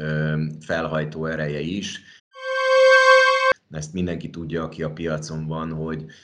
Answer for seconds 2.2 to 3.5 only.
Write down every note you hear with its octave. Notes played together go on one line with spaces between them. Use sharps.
C5 C#6 G6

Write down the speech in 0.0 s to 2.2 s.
felhajtó ereje is.